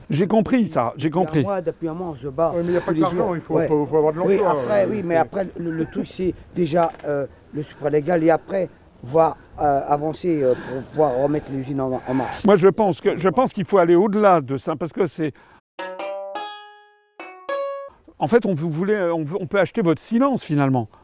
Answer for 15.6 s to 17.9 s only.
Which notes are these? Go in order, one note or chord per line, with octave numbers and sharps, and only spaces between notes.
F#3
G3
G#4
F#4
C#5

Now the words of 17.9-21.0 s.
En fait, on, vous voulait, on, on peut acheter votre silence finalement.